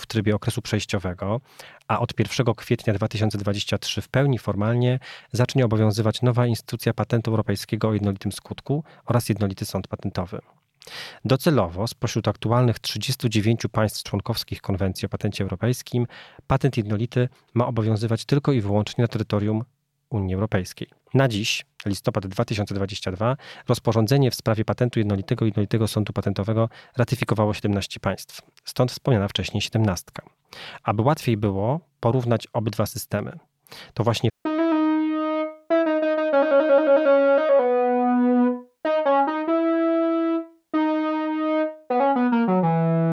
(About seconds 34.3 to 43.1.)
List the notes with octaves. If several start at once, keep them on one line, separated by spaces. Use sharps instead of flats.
D#4
E4
D#4
E4
D#4
D#4
D#4
C#4
D#4
C#4
D#4
C#4
D#4
C#4
D#4
C#4
D#4
C#4
B3
D#4
C#4
D#4
E4
D#4
B3
C#4
B3
A#3
F#3
E3